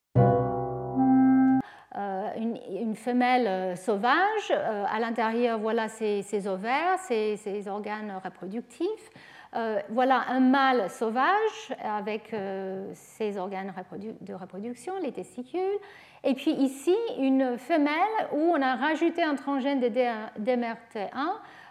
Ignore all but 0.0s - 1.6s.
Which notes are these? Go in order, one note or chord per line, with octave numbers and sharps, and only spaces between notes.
C2 C3 F#4 B4 F5
C4